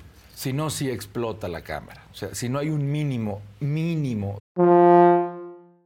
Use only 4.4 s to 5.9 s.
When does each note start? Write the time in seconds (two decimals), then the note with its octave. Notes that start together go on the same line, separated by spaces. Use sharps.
4.58 F3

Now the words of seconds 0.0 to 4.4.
Si no, sí explota la Cámara. O sea, si no hay un mínimo, mínimo